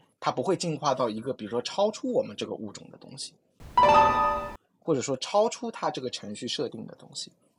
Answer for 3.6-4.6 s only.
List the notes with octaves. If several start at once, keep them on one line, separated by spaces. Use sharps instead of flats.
B5
D5
A5
D#6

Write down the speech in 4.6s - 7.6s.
或者说超出它这个程序设定的东西